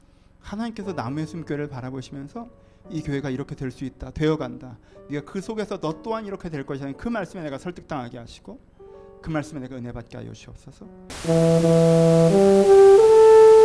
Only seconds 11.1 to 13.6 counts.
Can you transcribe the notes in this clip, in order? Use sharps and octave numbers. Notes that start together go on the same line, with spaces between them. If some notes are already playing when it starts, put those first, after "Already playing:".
E3
E3
G3
G4
A4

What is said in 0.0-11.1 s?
하나님께서 나무의 숨교회를 바라보시면서 이 교회가 이렇게 될 수 있다, 되어간다. 네가 그 속에서 너 또한 이렇게 될 것이라는 그 말씀에 내가 설득당하게 하시고 그 말씀에 내가 은혜 받게 하여 주옵소서.